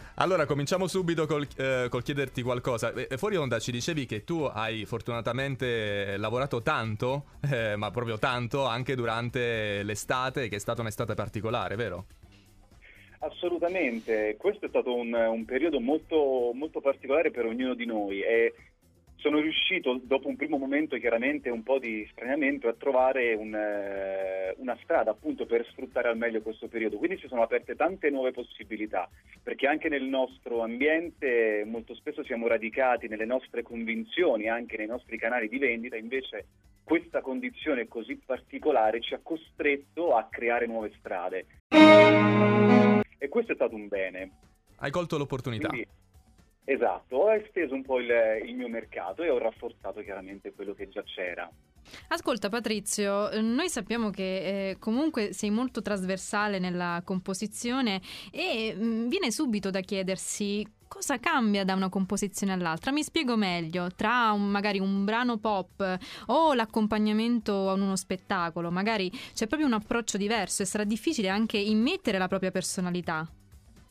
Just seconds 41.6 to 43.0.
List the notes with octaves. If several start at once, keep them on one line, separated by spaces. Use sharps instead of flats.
A#2 G#3 D#4
B3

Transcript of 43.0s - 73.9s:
e questo è stato un bene. Hai colto l'opportunità. Quindi, esatto, ho esteso un po' il, il mio mercato e ho rafforzato chiaramente quello che già c'era. Ascolta Patrizio, noi sappiamo che eh, comunque sei molto trasversale nella composizione e mh, viene subito da chiedersi cosa cambia da una composizione all'altra. Mi spiego meglio, tra un- magari un brano pop o l'accompagnamento a uno spettacolo, magari c'è proprio un approccio diverso e sarà difficile anche immettere la propria personalità.